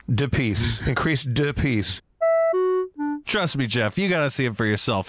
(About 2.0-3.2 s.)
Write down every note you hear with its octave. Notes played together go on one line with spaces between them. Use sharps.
E5
F#4
D4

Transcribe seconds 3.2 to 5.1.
Trust me, Jeff, you got to see it for yourself.